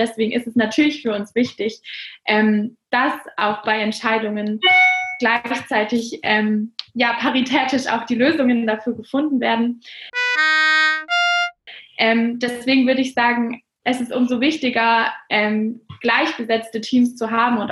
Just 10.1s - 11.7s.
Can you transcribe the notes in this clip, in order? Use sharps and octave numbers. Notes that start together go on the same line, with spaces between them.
B4
D#4
F5